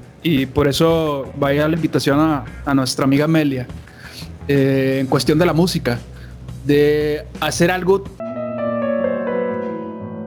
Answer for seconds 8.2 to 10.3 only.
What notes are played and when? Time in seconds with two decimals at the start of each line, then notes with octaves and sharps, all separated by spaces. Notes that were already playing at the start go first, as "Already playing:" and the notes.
Already playing: A#2 E5
8.30 A#2
8.36 D#5
8.47 A#2
8.58 D5
8.65 A#2
8.81 A#2 C#5
8.99 F#3
9.04 C5
9.16 F#3
9.27 B4
9.32 F#3
9.49 A2
9.67 E3
9.84 E3
10.01 A2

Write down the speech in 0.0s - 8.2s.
y por eso vaya la invitación a, a nuestra amiga Amelia eh, en cuestión de la música, de hacer algo